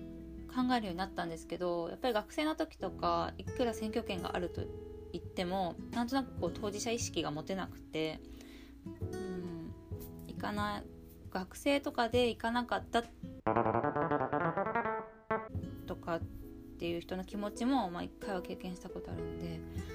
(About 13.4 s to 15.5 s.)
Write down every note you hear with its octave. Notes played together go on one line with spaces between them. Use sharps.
A2
A#2
A2
A#2
D3
D3
E3
D3
C3
D3
F3
E3
G3
A3
A#3
A3
A3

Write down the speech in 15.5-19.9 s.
とかっ ていう人の気持ちも、まあ、1回は経験したことあるんで、